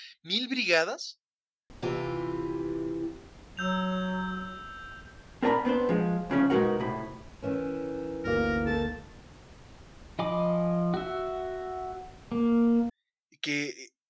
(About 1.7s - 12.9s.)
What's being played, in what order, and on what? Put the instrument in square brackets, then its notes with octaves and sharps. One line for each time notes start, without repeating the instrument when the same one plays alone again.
[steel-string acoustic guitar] C3 E3 F4 G4
[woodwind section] F#3 [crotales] E6 G6 F7
[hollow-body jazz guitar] C4 A#4 D5 G#5 A#5 B5
B3 C4 D4 C5
F3 G#3
C2 C#3 F3 C#4
B2 G#3 D#4 F#4 A#4 F#5
A2 C3 B5
[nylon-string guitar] D#3 E3 C#4
[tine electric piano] G1 D2 A#3 [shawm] A#4
[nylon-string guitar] D#3 A4 [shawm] A5
[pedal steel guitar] F3 D#5 G#5 B5 D6
F#4 E5
A#3